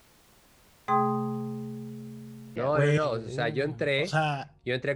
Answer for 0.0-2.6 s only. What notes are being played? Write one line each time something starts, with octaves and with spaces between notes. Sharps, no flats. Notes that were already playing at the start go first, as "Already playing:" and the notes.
C3 A3 G#4 G5 C6 D#6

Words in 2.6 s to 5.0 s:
no, no, no, o sea, yo entré, yo entré